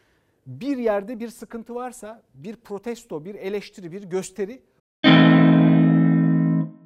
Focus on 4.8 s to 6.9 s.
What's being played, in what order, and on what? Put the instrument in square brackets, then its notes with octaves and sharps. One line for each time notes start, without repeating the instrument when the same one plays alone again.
[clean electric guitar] E3 A3 C4 D#4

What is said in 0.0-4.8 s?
Bir yerde bir sıkıntı varsa bir protesto, bir eleştiri, bir gösteri